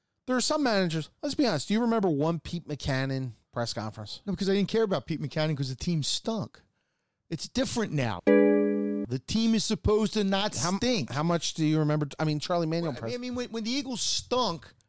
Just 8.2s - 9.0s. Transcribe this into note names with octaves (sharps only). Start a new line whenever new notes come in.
G#3 D4 G#4 B4 D5